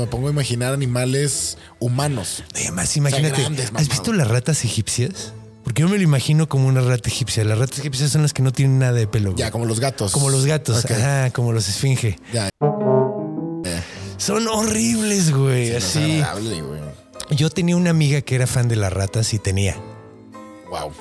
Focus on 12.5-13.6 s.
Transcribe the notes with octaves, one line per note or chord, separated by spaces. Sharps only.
D3 G#3
C3 G#3
G#3
D#3
E3